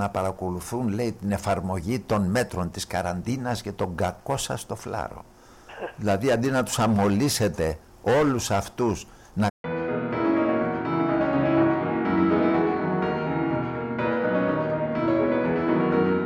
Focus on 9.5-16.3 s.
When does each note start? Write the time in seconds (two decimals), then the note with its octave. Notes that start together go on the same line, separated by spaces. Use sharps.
9.64 E2 B4
9.88 B2 A#3 G#4
10.12 A#2 E4
10.25 C#4
10.36 A#3 D#4
10.49 F#4
10.61 E2
10.85 C#3 E3 E4
11.00 E4
11.09 C#2 D#4
11.21 C#4
11.33 C#3 E3 D#4
11.45 E4
11.57 G#2 F#4
11.81 E3 A#3
12.05 F#2 E4
12.17 E4
12.30 E3 G#3 B3 D#4
12.42 E4
12.54 E2 F#4
12.78 D#3 F#3
13.02 D#2 A#4
13.26 C#3 E3
13.51 B2
13.75 A#3
13.99 A#2 B4
14.11 B4
14.23 F#3 B3 D#4
14.35 C#4
14.47 D#2 D#4
14.71 D#3 A#3 D#4
14.95 B2 E4
15.08 C#5
15.19 G#3 B3
15.32 B4
15.44 E2
15.56 E4
15.68 D#3 F#3 B3 F#4
15.80 A#4
15.92 F#2 A#4